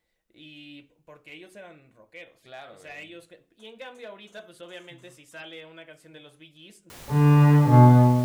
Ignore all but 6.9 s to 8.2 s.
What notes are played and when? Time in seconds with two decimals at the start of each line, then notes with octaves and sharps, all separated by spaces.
7.11 D3
7.69 B2